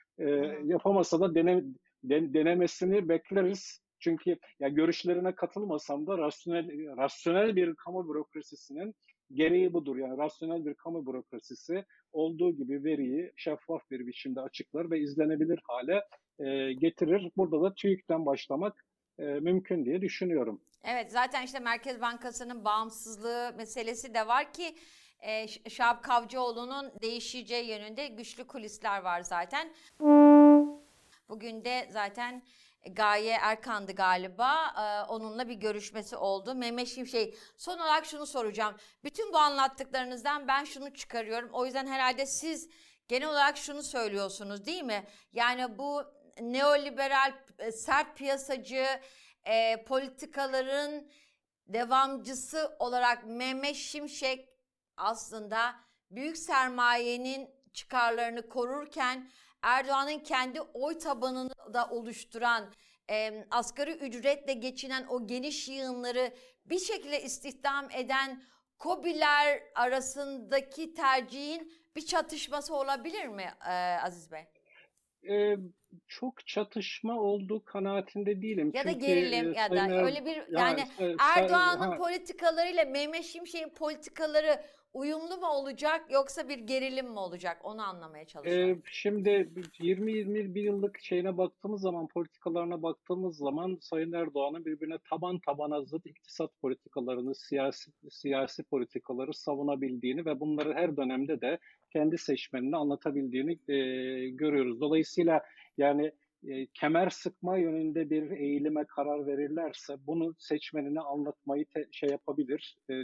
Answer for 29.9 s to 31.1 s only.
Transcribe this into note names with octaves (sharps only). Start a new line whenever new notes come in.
D4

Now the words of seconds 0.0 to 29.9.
E, yapamasa da dene, denemesini bekleriz. Çünkü ya görüşlerine katılmasam da rasyonel rasyonel bir kamu bürokrasisinin gereği budur. Yani rasyonel bir kamu bürokrasisi olduğu gibi veriyi şeffaf bir biçimde açıklar ve izlenebilir hale e, getirir. Burada da TÜİK'ten başlamak e, mümkün diye düşünüyorum. Evet zaten işte Merkez Bankası'nın bağımsızlığı meselesi de var ki e, Şahap Kavcıoğlu'nun değişeceği yönünde güçlü kulisler var zaten.